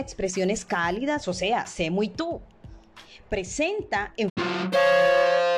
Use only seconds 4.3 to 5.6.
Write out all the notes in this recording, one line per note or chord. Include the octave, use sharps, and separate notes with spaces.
F#3 F4
C5 C#5 F5